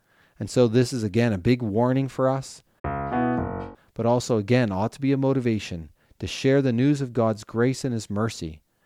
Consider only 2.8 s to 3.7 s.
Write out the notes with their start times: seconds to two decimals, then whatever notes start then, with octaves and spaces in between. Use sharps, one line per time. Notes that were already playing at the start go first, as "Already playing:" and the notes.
2.84 C#2
3.11 B2 B3 E4
3.38 F#1